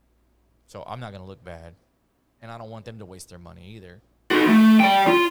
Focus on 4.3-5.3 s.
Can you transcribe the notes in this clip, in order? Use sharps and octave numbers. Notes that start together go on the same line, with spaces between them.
D#4 F#4
A3
D5 G5
F4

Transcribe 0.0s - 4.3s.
So I'm not going to look bad, and I don't want them to waste their money either,